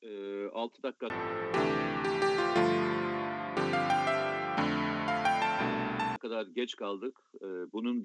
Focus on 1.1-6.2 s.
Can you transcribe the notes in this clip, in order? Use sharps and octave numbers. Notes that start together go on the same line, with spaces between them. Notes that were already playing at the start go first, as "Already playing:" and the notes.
Already playing: A1 G2 F3 C4 A4
D2 C3 E3 A3 D4 G4
G4
G4
F4
G2 D3 F3 A3 F4
G2 D3 F3 C4 G4
F5
G5
E5
F2 D3 A3 D4
F5
G5
A5
C2 B2 A3 D4
A5